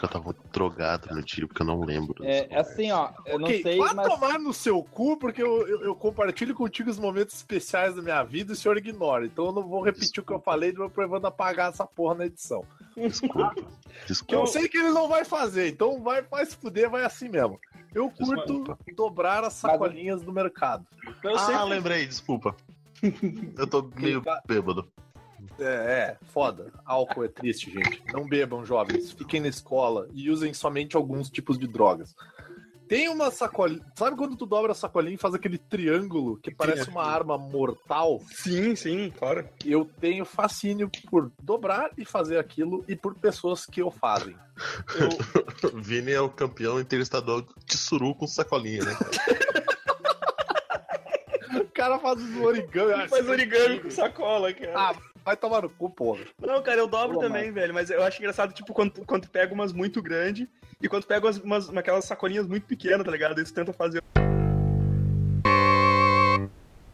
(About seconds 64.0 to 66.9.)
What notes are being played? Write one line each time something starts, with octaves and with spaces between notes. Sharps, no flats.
G1
G2 C5 C#6